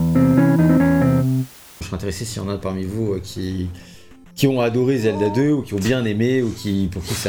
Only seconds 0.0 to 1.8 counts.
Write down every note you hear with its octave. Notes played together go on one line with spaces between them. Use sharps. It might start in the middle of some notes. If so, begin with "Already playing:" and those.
Already playing: E2
C3 C4
E3 C#4
E2 D#4
C4
E2 C#4
C3 C4